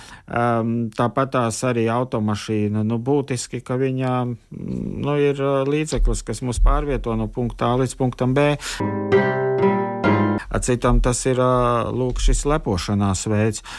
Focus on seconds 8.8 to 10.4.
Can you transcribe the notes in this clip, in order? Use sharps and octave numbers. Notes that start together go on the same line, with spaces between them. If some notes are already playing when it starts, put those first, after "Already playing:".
Already playing: G#2 G3 C4
C3 G3 G4
A#2 G3
G#2 E3 G3 F4